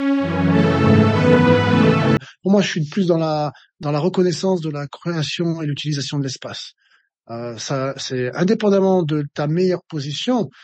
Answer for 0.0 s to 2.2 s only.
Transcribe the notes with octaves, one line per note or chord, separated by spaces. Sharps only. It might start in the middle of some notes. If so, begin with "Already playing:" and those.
Already playing: C#4
F#2 E3
F#2 C#3 E3 A3 A4
G#2 E3
F#2 D#3 B3 B4
G#2 E3
D#2 C#3 E3 A3 A4